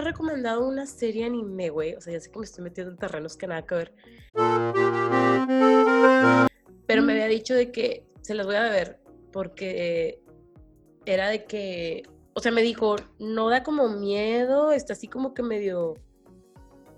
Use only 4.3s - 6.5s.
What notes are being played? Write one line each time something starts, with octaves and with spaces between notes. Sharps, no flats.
A#2 A4
A#2 G4
G4
C4 G4
C4
A4
C4 A#4
C5
A#2 A#4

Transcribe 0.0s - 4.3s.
recomendado una serie anime, güey. O sea, ya sé que me estoy metiendo en terrenos que nada que ver.